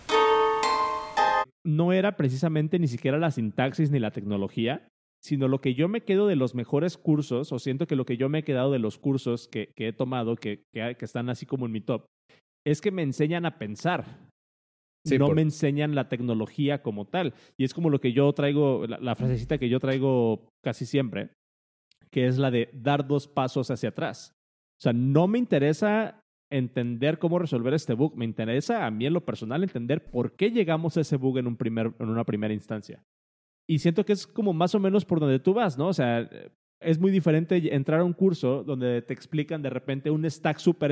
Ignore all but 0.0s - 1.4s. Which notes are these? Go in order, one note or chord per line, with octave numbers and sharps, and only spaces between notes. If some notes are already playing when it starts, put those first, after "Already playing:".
D#4 A4 C#5 D#6
C6
G#4 C5 D#5 A5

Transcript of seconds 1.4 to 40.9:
no era precisamente ni siquiera la sintaxis ni la tecnología, sino lo que yo me quedo de los mejores cursos, o siento que lo que yo me he quedado de los cursos que, he tomado, que, que, están así como en mi top, es que me enseñan a pensar. Sí, no por... me enseñan la tecnología como tal. Y es como lo que yo traigo, la, la frasecita que yo traigo casi siempre, que es la de dar dos pasos hacia atrás. O sea, no me interesa entender cómo resolver este bug, me interesa a mí en lo personal entender por qué llegamos a ese bug en, un primer, en una primera instancia. Y siento que es como más o menos por donde tú vas, ¿no? O sea, es muy diferente entrar a un curso donde te explican de repente un stack súper